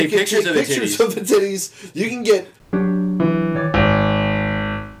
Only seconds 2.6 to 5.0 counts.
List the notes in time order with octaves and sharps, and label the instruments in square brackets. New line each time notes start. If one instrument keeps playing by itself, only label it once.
[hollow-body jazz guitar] F#3 D4 G4
[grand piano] E3
[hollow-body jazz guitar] D#3 C#5 D5
[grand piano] G#1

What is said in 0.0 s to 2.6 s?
Take can pictures take of the pictures titties. of the titties. You can get